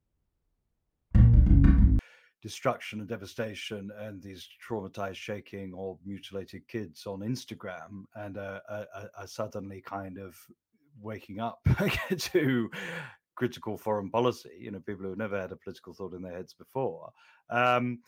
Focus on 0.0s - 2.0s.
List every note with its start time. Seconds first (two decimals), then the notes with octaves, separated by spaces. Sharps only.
1.15 A#2
1.33 D3
1.46 F#1
1.64 B3
1.78 G#1